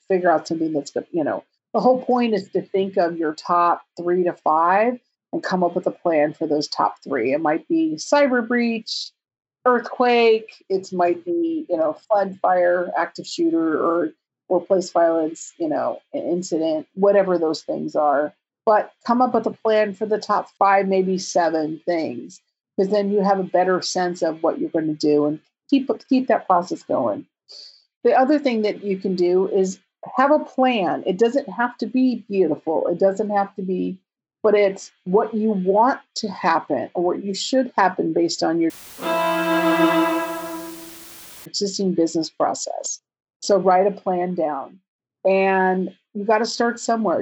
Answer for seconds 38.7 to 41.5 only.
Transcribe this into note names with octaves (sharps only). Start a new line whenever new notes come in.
F3 E4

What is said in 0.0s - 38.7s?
Figure out something that's good. You know, the whole point is to think of your top three to five and come up with a plan for those top three. It might be cyber breach, earthquake. It might be you know flood, fire, active shooter, or workplace violence, you know, incident, whatever those things are. But come up with a plan for the top five, maybe seven things, because then you have a better sense of what you're going to do and keep keep that process going. The other thing that you can do is have a plan. It doesn't have to be beautiful. It doesn't have to be, but it's what you want to happen or what you should happen based on your